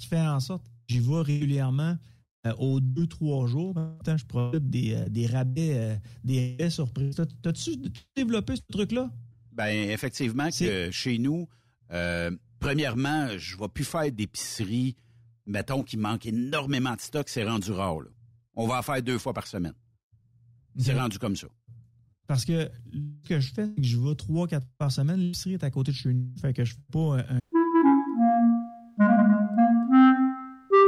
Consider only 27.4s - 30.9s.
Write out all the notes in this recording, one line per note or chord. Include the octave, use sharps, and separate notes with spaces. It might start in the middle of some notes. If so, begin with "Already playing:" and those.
E4
E4
C#4
A#3
G#3
A#3
G#3
G#3
A#3
C4
G4